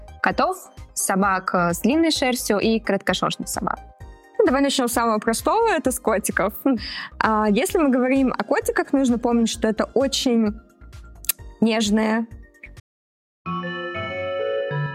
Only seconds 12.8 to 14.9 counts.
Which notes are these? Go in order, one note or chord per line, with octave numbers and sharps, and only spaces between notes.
F3 B3 F4 C#6 E6 D#7
C5 A6 F#7
G2 A#2 A#4 E5 E6 C#7 D#7 F#7
C#4 F#4 C#5
A4 B4
D3 B5 G#6 A6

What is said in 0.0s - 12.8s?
котов, собак с длинной шерстью и короткошерстных собак. Ну, давай начнем с самого простого, это с котиков. А если мы говорим о котиках, нужно помнить, что это очень нежное,